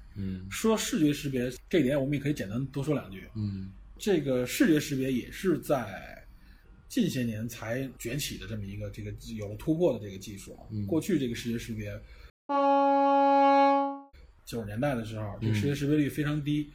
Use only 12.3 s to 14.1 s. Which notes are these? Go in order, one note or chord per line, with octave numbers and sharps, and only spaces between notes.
C#4